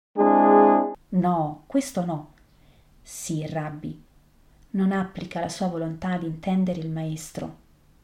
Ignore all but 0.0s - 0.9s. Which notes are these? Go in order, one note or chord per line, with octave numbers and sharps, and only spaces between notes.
G#3 C4 D4 E4 G#4